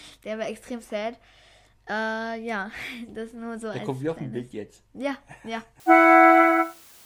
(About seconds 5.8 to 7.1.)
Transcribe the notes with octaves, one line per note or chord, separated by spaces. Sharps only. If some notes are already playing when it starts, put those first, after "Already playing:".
E4 F#5